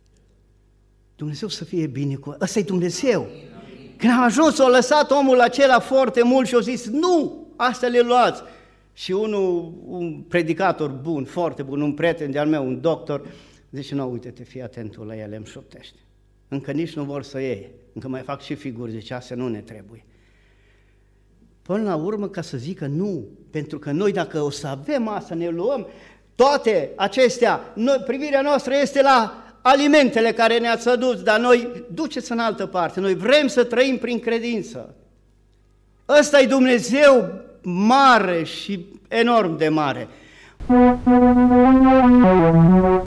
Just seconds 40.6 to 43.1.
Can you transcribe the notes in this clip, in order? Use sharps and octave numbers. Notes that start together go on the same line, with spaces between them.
B3
B3
B3
B3
B3
C4
C4
B3
F#3
E3
E3
F#3
F#3